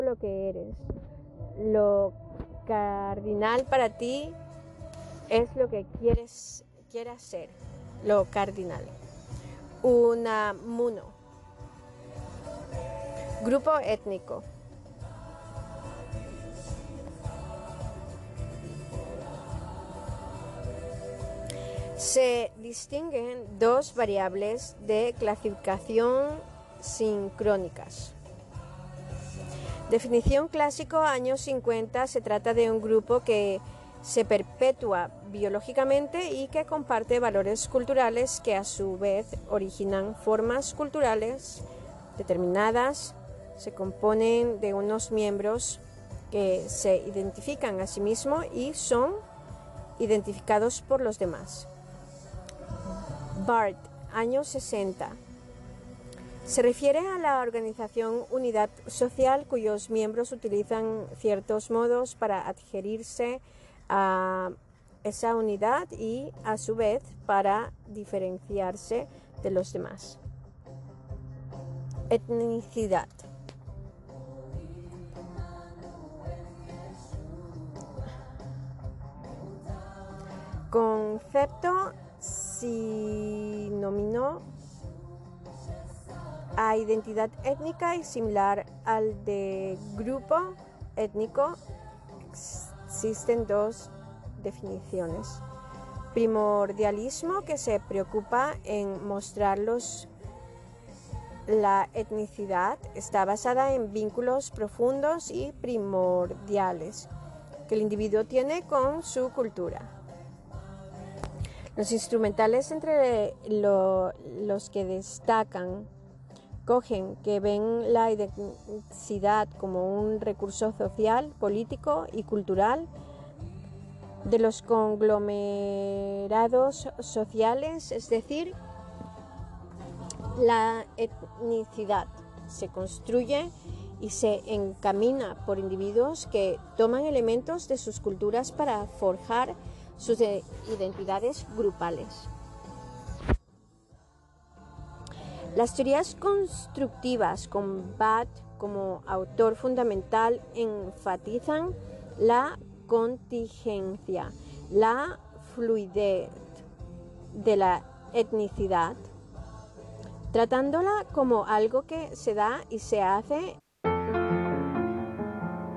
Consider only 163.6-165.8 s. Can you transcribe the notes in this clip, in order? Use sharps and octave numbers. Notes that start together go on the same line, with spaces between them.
F2 A4
A3
F4
F3
F4
C#3
A2 F4
A2
G#3
F3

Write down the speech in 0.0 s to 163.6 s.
lo que eres, lo cardinal para ti es lo que quieres, quieras ser, lo cardinal. Unamuno. Grupo étnico. Se distinguen dos variables de clasificación sincrónicas. Definición clásico años 50 se trata de un grupo que se perpetúa biológicamente y que comparte valores culturales que a su vez originan formas culturales determinadas, se componen de unos miembros que se identifican a sí mismos y son identificados por los demás. Bart, años 60. Se refiere a la organización unidad social cuyos miembros utilizan ciertos modos para adherirse esa unidad y a su vez para diferenciarse de los demás. Etnicidad. concepto sinónimo a identidad étnica y similar al de grupo étnico, existen dos definiciones. Primordialismo, que se preocupa en mostrarlos la etnicidad está basada en vínculos profundos y primordiales que el individuo tiene con su cultura. Los instrumentales entre los que destacan que ven la identidad como un recurso social, político y cultural de los conglomerados sociales, es decir, la etnicidad se construye y se encamina por individuos que toman elementos de sus culturas para forjar sus identidades grupales. Las teorías constructivas con Bat como autor fundamental enfatizan la contingencia, la fluidez de la etnicidad tratándola como algo que se da y se hace